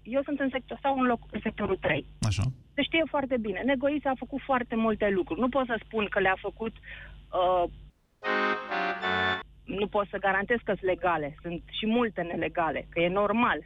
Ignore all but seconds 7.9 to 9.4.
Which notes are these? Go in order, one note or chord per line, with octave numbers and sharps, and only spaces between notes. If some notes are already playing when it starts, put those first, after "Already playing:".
G#3 C4 D#4 F#4 D#5
F#3 D4 F4 G4
F#2 A3 F#4 A6